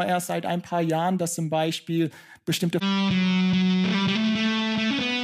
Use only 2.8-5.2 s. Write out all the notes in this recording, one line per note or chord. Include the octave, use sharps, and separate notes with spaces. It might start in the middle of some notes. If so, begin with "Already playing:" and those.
Already playing: G3
F#3
F#3
A3
G3
G3
A3
A3
A3
C#4
B3